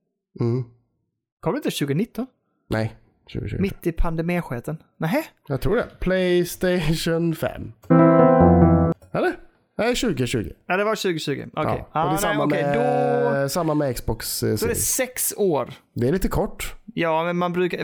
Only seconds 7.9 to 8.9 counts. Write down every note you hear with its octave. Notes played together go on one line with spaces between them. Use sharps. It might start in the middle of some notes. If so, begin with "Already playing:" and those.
Already playing: E3 C4
E4
B3
F2
E3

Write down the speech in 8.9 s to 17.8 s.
Eller? Nej, 2020. Ja, det var 2020. Okej. Ja. Ja, det är samma, okej, med, Då, samma med Xbox eh, då är det Series. sex år. Det är lite kort. Ja, men man brukar...